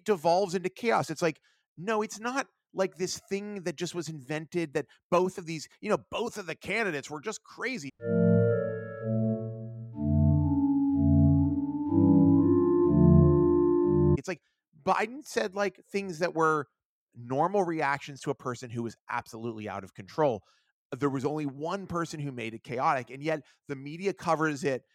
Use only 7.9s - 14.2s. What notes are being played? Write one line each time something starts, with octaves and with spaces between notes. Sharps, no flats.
A2 F3 A3 A#4 D5
A4 C#5
A#2 A3
F2 D3 A3 D4
C#4
F2 D3 A3
D4
G2 E3 G3 C#4 E4
D4 F4
E2 D3 F3 A3 D4 F4
E2 D3 G3